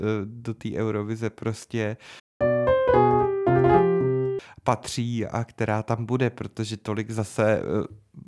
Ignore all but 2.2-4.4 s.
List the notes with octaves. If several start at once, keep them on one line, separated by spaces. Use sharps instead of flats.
B2 D5
C5
B4
B2 G#4
G#4
G4
C3 F4
G4
F4
G#4
F3 G4
C3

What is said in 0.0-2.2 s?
do té Eurovize prostě